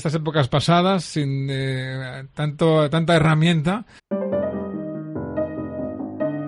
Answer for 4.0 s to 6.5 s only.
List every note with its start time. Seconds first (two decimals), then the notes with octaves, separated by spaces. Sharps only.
4.11 G3 D5
4.21 C5
4.32 F1 D5
4.42 D#5
4.53 G3
4.73 D#3
4.95 D#3
5.15 F1
5.37 D#3 D#5
5.57 F1
5.79 G#1
5.99 G#1
6.20 D3 D#5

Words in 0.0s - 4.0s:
estas épocas pasadas, sin eh, tanto, tanta herramienta,